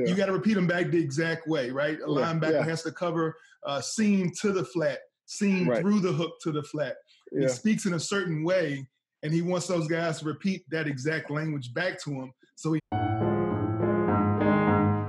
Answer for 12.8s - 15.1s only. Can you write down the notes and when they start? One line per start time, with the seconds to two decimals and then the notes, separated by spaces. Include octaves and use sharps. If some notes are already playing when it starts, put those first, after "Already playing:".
12.92 A2 F#5
13.21 F3 G#3
13.51 A2
13.80 F3 G#3
14.08 G#2
14.38 D#3 G#3
14.67 G#2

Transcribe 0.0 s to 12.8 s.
you got to repeat them back the exact way, right? A yeah. linebacker yeah. has to cover uh, seam to the flat, seam right. through the hook to the flat. He speaks in a certain way, and he wants those guys to repeat that exact language back to him so he